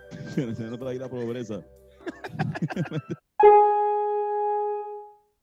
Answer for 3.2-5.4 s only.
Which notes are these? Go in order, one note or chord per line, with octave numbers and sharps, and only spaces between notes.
G#4 G#5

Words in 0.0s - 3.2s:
Se nota ahí la pobreza.